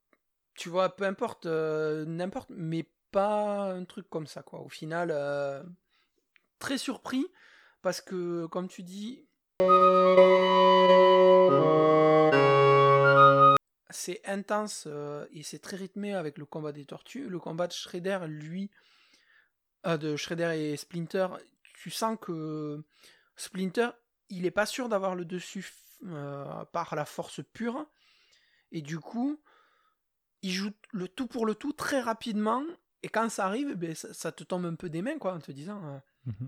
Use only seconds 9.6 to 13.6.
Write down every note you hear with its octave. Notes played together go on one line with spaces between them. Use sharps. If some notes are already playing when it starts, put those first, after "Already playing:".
Already playing: F#3
D#6
D#6
D#6
C#6
F#3 B5
B5
B5
F#3
B5
C#3 D#6
D#3 C#6
C#3 C#6
F6
D#6
D#6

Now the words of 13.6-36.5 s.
c'est intense euh, et c'est très rythmé avec le combat des tortues. Le combat de Shredder, lui, euh, de Shredder et Splinter, tu sens que Splinter, il est pas sûr d'avoir le dessus euh, par la force pure. Et du coup, il joue le tout pour le tout très rapidement. Et quand ça arrive, ben, ça, te tombe un peu des mains, quoi, en te disant, mhm.